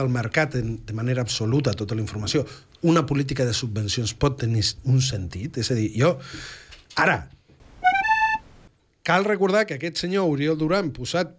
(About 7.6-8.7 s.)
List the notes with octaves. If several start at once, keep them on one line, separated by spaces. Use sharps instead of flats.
F#5
G5
A5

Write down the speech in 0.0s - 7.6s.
del mercat en, de manera absoluta tota la informació, una política de subvencions pot tenir un sentit. És a dir, jo... Ara,